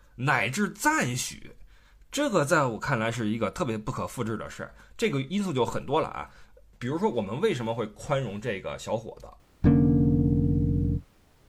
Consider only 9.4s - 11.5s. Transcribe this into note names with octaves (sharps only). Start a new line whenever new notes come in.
F1 D3 A#3 C#4